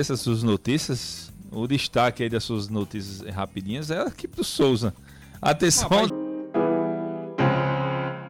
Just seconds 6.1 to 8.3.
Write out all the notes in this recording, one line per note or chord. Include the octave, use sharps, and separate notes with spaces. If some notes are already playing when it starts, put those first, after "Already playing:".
Already playing: D#3 G3 C4 D#4 G#4
E3 G3 B3 E4 G#4
C#2 C#3 F3 G#3 C4